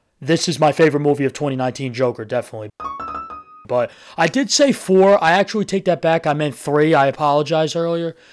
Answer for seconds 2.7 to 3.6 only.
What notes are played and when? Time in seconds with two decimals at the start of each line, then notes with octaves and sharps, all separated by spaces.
2.80 D#6
2.84 C#6
3.00 E6
3.08 D#6
3.15 E6
3.30 D#6